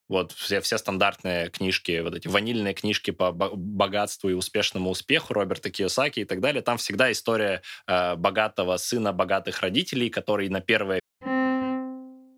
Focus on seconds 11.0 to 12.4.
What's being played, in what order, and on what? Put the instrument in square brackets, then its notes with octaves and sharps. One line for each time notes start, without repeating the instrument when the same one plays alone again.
[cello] C4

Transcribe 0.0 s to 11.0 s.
Вот все, все стандартные книжки, вот эти ванильные книжки по богатству и успешному успеху Роберта Кiyosaki и так далее, там всегда история э, богатого сына богатых родителей, который на первые